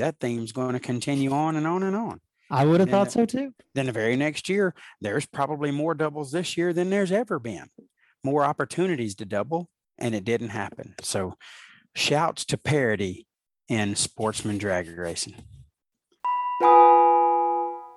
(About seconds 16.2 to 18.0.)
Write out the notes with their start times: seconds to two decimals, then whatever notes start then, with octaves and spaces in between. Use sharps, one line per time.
16.25 B5
16.60 F4 B4 F#5 G#5 B5 D#6